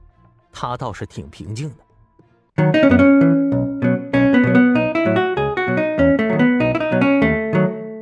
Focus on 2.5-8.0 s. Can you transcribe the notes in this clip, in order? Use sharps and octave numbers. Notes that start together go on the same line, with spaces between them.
D#3 F#3
D#4
C#4
F#2 B3
C#4
E3
B1
B2 F#3
B1 C#4
B3
B2 F#3
B3
B1 D#4
E4
A2 F#3
F#4
C#2 G#4
F#4
B2 F#3
D#4
E2 C#4
A3
D#3 F#3
B3
B1 D#4
E4
D#4
B2 F#3
C#4
D#2 A3
D#3 F#3